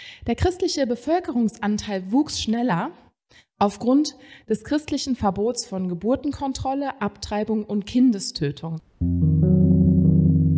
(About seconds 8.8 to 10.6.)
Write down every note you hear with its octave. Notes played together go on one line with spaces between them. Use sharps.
F2
D#3
F#3
F2
F2
D#3
F2